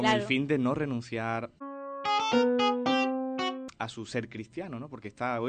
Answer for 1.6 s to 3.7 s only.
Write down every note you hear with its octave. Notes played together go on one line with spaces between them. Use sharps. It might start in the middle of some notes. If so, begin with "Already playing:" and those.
Already playing: C#4
G#4
A4
B3 A#4
G#4
C4 G4
F#4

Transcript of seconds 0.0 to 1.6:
Claro. el fin de no renunciar